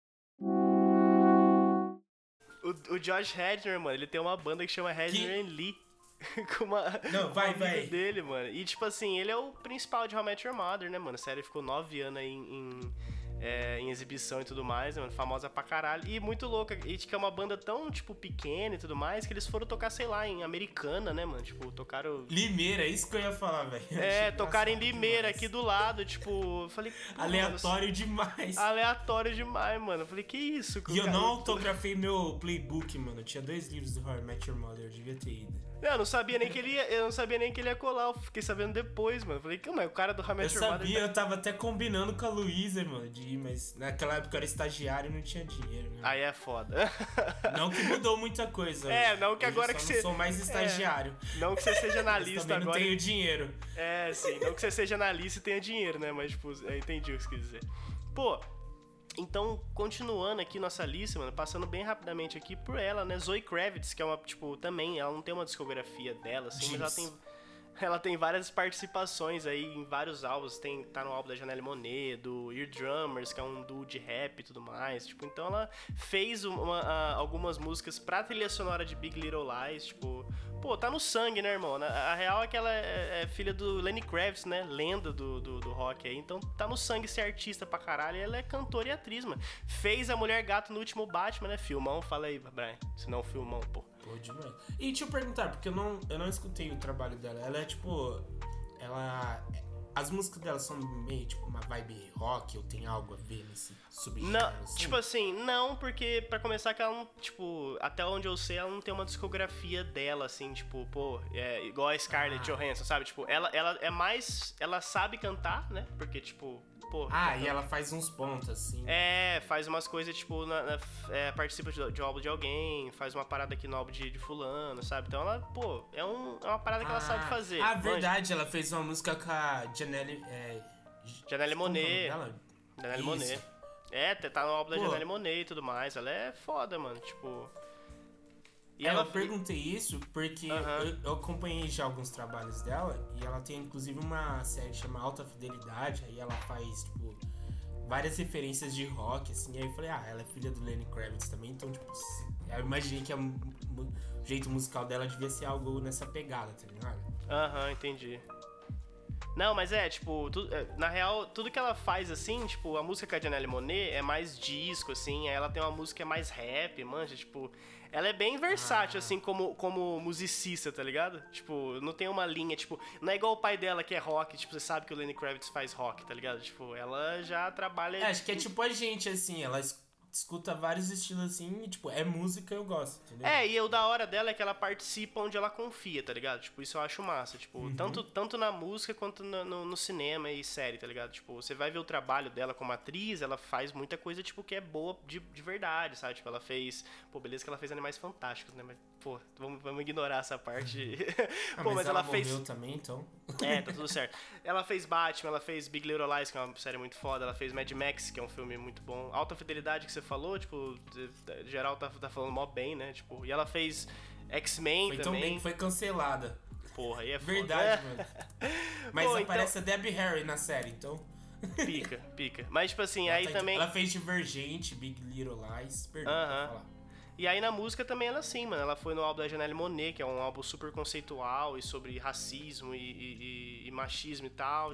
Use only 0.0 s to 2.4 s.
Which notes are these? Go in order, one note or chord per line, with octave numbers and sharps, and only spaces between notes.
G3 C4 E4 F#4